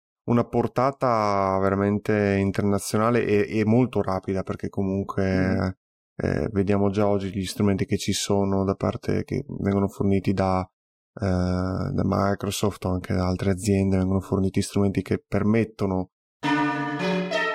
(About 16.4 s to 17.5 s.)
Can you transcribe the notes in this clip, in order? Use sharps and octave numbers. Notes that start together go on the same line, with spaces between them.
C#3 A#3 D4
F3 G#4
A4 D#5 E5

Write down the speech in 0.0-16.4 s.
una portata veramente internazionale e, e molto rapida perché comunque mm. Eh, vediamo già oggi gli strumenti che ci sono da parte che vengono forniti da, eh, da Microsoft o anche da altre aziende, vengono forniti strumenti che permettono